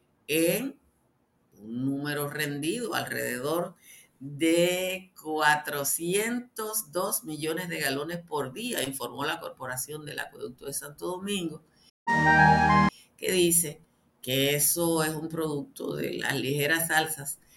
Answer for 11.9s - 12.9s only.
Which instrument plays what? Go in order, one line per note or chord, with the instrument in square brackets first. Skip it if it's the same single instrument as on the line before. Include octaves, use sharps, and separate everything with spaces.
[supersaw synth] D#2 D#3 G3 A#3 [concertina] A#5
[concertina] G5
G#5
C6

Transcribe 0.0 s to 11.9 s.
en un número rendido alrededor de 402 millones de galones por día, informó la Corporación del Acueducto de Santo Domingo,